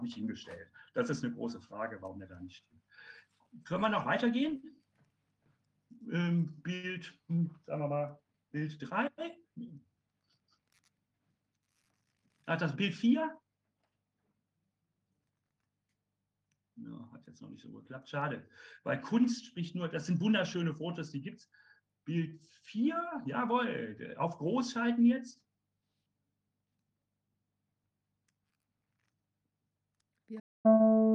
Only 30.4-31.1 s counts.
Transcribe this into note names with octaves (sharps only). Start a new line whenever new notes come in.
A3
A3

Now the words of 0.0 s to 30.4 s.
nicht hingestellt. Das ist eine große Frage. Frage, warum der da nicht steht. Können wir noch weitergehen? Ähm, Bild, hm, sagen wir mal, Bild 3. Hat das Bild 4? Ja, hat jetzt noch nicht so geklappt. Schade. Weil Kunst spricht nur, das sind wunderschöne Fotos, die gibt es. Bild 4, jawohl. Auf groß schalten jetzt. Wir